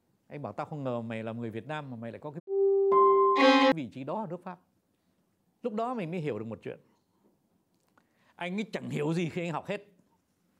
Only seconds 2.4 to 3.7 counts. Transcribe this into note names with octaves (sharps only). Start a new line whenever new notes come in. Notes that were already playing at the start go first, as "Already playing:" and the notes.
G4
C6
C4 C#4